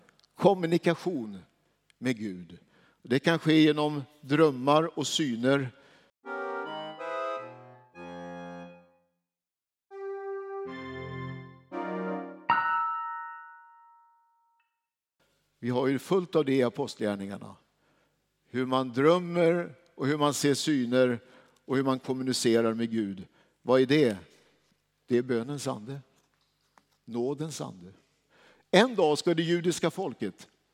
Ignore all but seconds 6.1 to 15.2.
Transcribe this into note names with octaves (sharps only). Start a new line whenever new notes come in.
B3 C#4 G4 A#4
D#3 G#3 D#4 B5
E4 G#4 B4 C5 E5 D#6
B2
F2 F3 G#5
G4
F2 C3 C6 A6
F#3 C#4 D#4 F4 A#4 D5
A#5 E6 F#6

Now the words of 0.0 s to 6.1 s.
kommunikation med Gud. Det kan ske genom drömmar och syner.